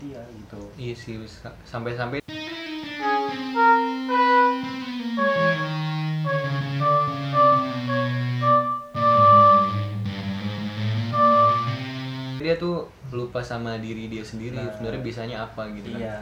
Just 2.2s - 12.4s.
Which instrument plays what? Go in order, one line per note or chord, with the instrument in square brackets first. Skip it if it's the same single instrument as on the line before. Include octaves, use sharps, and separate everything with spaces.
[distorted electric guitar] D#4
E4
D#4
D4
[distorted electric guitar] C#4 [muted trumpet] G#4
[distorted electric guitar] C4
[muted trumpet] A#4
B4
[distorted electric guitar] C4
B3
A#3
[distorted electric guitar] G#3 [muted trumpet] C#5
[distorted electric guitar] E3
D#3
[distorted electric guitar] D3 [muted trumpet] C#5
[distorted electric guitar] C#3
C#3
[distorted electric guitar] D3 [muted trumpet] D5
[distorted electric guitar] C#3
[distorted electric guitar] C3 [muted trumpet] D5
[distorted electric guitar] C3
B2
[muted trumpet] C#5
D5
[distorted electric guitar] A#2 [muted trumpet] D5
[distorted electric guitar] G#2
G#2
G2
G#2
G2
G2
G#2
G#2
A2
A#2
[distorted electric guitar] A#2 [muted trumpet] D5
[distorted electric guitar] A2
A#2
C3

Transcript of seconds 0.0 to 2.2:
dia gitu Iya sih, sampai-sampai